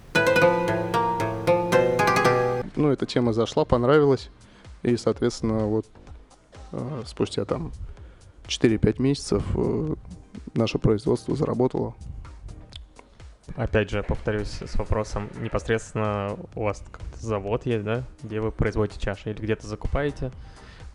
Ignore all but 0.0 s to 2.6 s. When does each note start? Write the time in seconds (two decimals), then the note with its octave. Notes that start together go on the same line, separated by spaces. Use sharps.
0.15 A2 B4
0.26 C5
0.36 B4
0.42 F3
0.68 A2
0.94 A#3
1.20 A2
1.47 F3
1.72 B2 C5
1.99 G#3 G#4
2.07 G4
2.16 G#4
2.25 B2 G4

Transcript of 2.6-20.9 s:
Ну, эта тема зашла, понравилась. И, соответственно, вот э, спустя там 4-5 месяцев наше производство заработало. Опять же, повторюсь с вопросом, непосредственно у вас завод есть, да, где вы производите чаши или где-то закупаете?